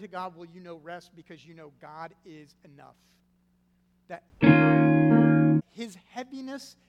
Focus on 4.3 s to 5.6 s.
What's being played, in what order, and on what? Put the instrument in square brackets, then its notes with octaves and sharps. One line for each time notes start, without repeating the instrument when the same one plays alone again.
[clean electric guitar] D#3 C#4 F4 [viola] A#3
[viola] A#3